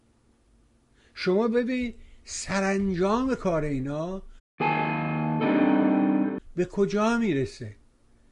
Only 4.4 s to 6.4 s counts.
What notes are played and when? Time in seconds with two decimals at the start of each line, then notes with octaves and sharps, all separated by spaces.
4.60 D#2 G#4 G#5 A5
5.41 G3 C4 D4 D#4 A4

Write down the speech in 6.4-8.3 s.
به کجا می‌رسه؟